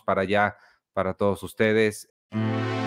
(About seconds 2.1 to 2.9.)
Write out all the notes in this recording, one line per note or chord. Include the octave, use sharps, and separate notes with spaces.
A2 A3 C4 F#4